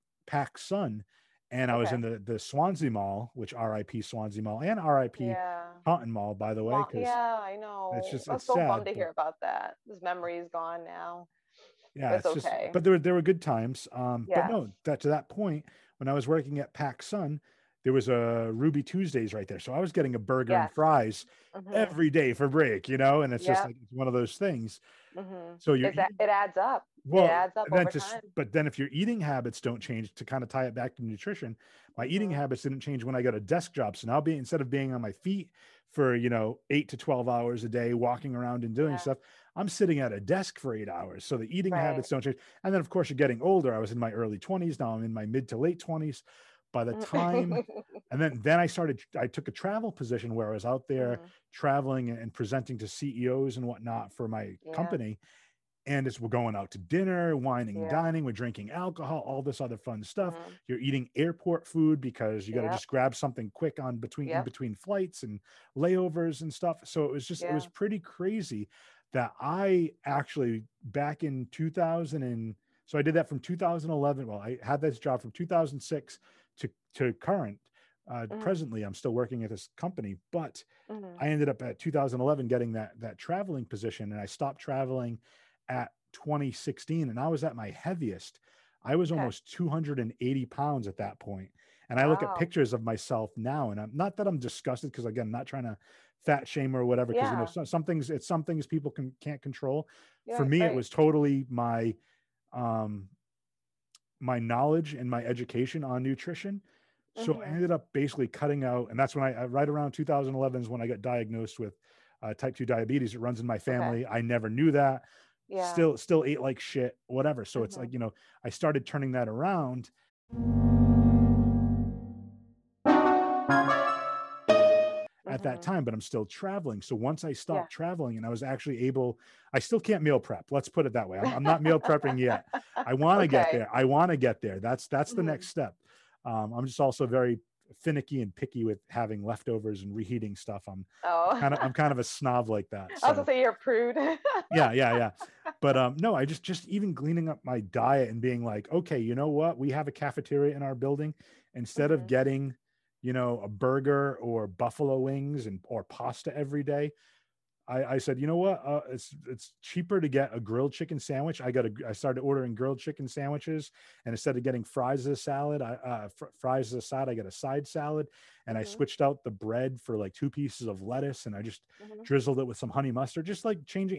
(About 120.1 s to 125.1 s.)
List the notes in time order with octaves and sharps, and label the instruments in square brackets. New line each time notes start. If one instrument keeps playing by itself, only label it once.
[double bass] G1 A#3
[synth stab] C4 D4 D#4 F#4
F#4
C#3 F4 G#6
C#5 D5 E5
E6
[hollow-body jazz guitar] D#5